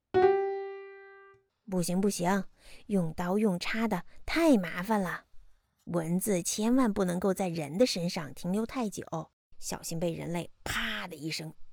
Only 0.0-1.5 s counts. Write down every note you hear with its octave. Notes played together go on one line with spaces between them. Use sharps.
F#4
G4